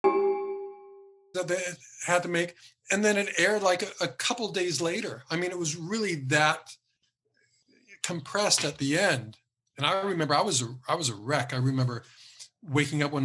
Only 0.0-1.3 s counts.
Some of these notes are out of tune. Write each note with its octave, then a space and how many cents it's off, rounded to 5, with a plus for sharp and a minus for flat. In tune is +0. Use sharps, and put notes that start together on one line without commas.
G4 +0 G#5 -25